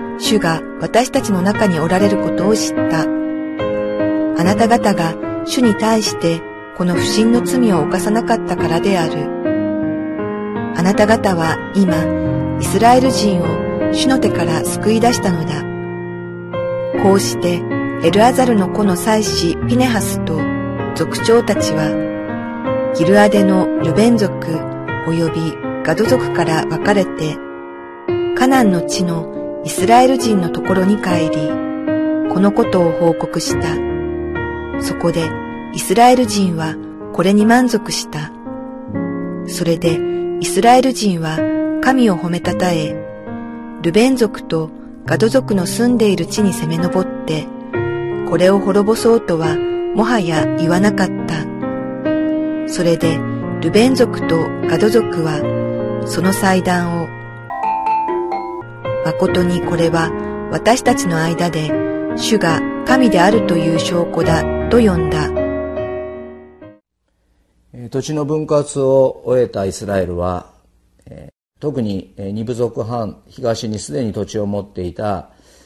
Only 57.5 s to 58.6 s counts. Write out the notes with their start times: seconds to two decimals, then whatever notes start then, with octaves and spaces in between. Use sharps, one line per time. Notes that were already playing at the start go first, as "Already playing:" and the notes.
Already playing: C4 E4 F5
57.63 A5
57.86 A5
58.08 F4
58.32 G5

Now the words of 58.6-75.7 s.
誠にこれは私たちの間で主が神であるという証拠だと呼んだ。土地の分割を終えたイスラエルは、特に二部族藩東にすでに土地を持っていた